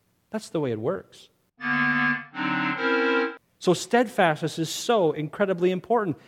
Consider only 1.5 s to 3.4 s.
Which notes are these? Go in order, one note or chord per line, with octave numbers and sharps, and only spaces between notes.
D3 A#3 B3 A6
D3 F#3 C4 D4 D#4
C4 C#4 E4 A#4 C5